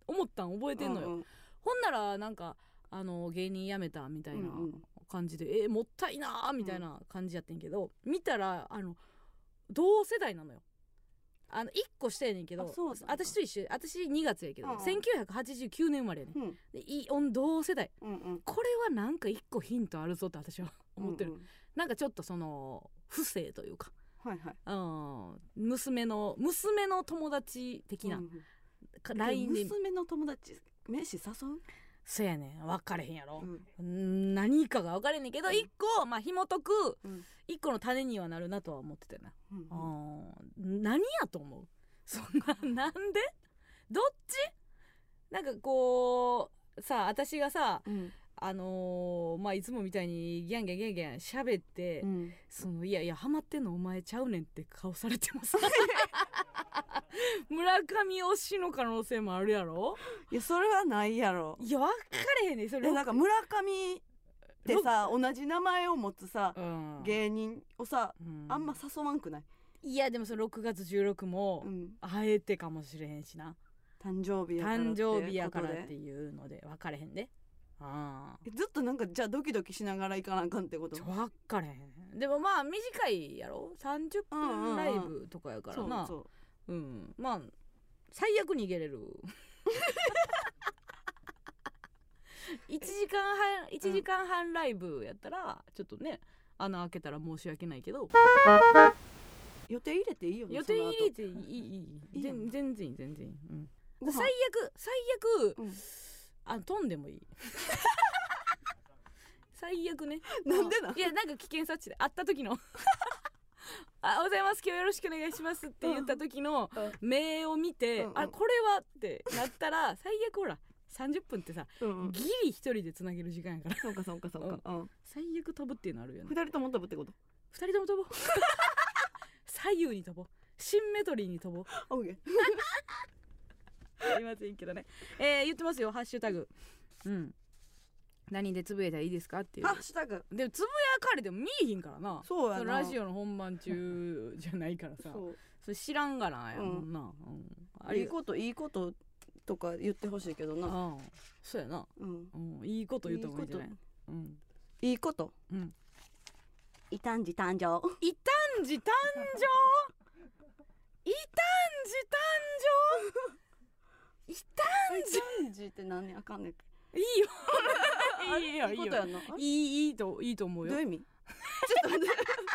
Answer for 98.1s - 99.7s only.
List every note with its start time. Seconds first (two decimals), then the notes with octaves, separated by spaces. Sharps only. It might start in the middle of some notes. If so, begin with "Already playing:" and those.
98.15 A#4
98.25 B4
98.36 C#5
98.46 G#3 D#5
98.60 A#4
98.74 D#4 G#4 A#4